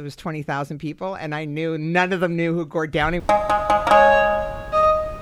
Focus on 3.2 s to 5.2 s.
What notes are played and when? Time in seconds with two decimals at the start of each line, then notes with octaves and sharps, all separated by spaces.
3.29 G#3
3.50 G#3
3.70 G#3
3.87 A#3
3.90 G#3 C#5
4.73 D#5